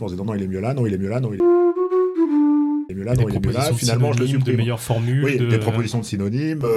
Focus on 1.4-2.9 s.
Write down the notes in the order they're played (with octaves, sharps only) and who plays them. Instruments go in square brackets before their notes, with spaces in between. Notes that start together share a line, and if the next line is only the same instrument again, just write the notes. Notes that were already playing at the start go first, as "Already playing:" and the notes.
Already playing: [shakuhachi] F4
F#4
F#4
E4
D4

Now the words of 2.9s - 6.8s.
est mieux là, des non il est mieux là, finalement je le supprime. meilleures formules. Oui, de- des propositions de synonymes.